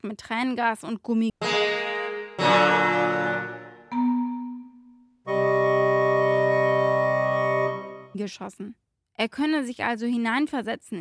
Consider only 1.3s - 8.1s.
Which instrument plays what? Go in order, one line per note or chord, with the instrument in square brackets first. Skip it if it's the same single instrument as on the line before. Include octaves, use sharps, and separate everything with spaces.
[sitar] G#3 A#3
A#2 D3 F#3
[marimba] B3 A#5
[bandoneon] C3 G3 D#5 C#6